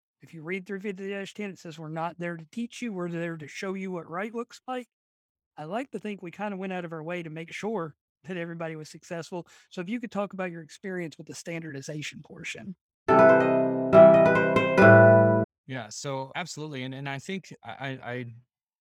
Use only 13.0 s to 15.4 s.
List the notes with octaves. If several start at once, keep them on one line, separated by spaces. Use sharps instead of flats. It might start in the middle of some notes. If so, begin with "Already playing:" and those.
C3 E3 G3 A4
B4
C5
D#5
C3 E3 G3 E5
D#5
B4
C5
C5
A2 G3 B4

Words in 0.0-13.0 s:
If you read through 50 10, it says we're not there to teach you, we're there to show you what right looks like. I like to think we kind of went out of our way to make sure that everybody was successful. So if you could talk about your experience with the standardization portion.